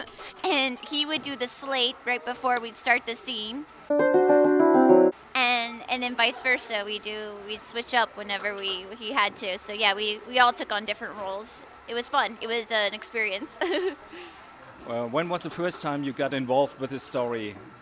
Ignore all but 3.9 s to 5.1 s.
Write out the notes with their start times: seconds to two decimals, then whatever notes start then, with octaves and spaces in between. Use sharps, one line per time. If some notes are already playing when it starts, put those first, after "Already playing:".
Already playing: D4
3.99 C5
4.14 F#4
4.29 D4
4.44 D4
4.59 E4
4.74 C4
4.89 F#3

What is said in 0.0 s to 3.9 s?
and he would do the slate right before we'd start the scene